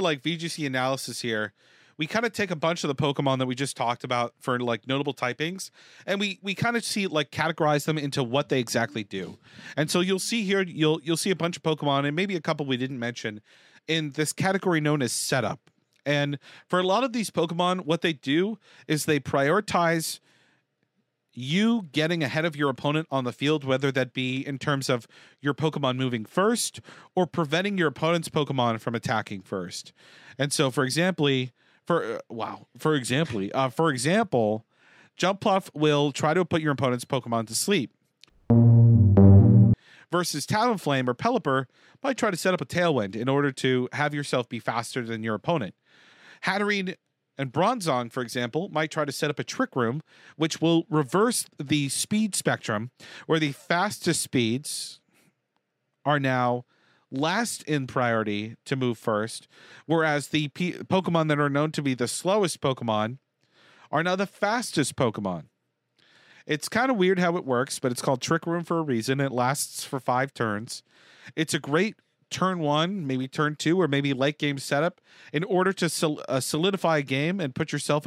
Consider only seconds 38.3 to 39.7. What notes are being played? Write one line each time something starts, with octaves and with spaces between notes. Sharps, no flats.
A#2
G2
G2
A#2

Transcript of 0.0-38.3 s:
like VGC analysis here, we kind of take a bunch of the Pokemon that we just talked about for like notable typings, and we we kind of see like categorize them into what they exactly do. And so you'll see here, you'll you'll see a bunch of Pokemon and maybe a couple we didn't mention in this category known as setup. And for a lot of these Pokemon, what they do is they prioritize you getting ahead of your opponent on the field, whether that be in terms of your Pokemon moving first or preventing your opponent's Pokemon from attacking first. And so, for example, for uh, wow, for example, uh, for example, Jumpluff will try to put your opponent's Pokemon to sleep.